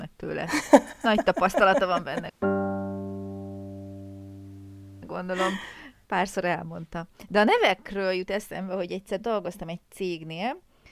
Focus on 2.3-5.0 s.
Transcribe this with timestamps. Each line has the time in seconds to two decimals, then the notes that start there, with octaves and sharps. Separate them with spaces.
2.42 G2 F6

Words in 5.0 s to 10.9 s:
gondolom. Párszor elmondta. De a nevekről jut eszembe, hogy egyszer dolgoztam egy cégnél,